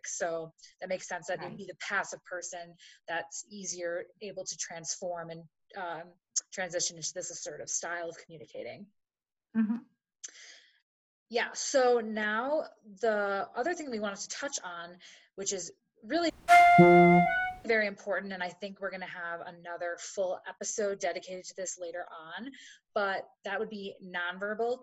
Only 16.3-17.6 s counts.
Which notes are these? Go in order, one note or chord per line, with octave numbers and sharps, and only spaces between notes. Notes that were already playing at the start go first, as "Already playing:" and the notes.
F5
F3
F#5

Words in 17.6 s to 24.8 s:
very important and i think we're going to have another full episode dedicated to this later on but that would be nonverbal